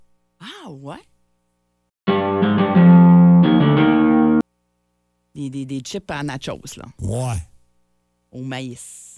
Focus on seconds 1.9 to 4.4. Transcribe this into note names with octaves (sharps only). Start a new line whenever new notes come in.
G2 G3
G#2 G#3
G2 G3
F2 F3
D#2 D#3
D2 D3
D#2 D#3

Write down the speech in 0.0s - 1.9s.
Ah, ouais?